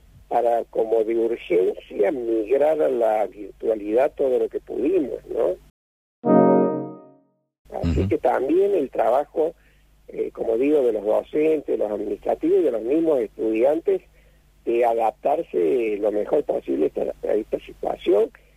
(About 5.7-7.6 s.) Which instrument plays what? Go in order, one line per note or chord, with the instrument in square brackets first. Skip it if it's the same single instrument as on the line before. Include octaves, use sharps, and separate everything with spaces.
[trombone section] C#3 F#3 A#3 D#4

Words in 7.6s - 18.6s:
Así que también el trabajo, eh, como digo, de los docentes, de los administrativos y de los mismos estudiantes, de adaptarse lo mejor posible a esta, situación,